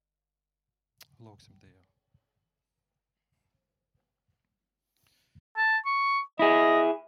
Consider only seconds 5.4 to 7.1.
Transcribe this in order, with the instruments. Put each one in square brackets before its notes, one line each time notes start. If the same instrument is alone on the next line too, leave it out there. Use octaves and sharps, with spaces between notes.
[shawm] A5
C#6
[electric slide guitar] E4 G#4 [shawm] D#5